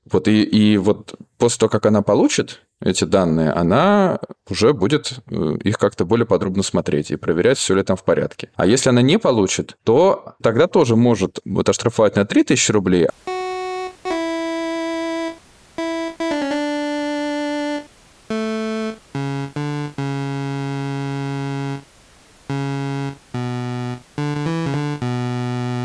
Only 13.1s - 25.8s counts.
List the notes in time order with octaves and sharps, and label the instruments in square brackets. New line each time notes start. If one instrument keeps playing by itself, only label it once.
[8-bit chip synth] F#4
F#4
E4
E4
E4
D4
C#4
D4
A3
C#3
D3
C#3
C#3
B2
D3
D3
E3
C#3
D3
B2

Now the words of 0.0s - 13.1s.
Вот и, и вот после того, как она получит эти данные, она уже будет э, их как-то более подробно смотреть и проверять, все ли там в порядке. А если она не получит, то тогда тоже может вот оштрафовать на 3 тысячи рублей,